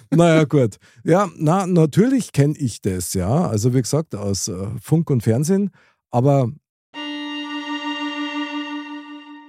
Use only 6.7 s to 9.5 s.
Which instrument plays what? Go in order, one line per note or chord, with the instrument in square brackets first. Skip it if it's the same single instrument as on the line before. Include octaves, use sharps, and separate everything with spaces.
[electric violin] D4 A#5